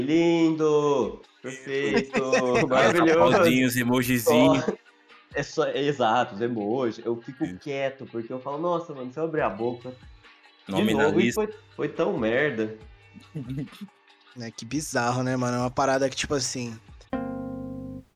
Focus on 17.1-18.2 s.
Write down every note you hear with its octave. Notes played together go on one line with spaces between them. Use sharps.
G1 F#2 A#3 C4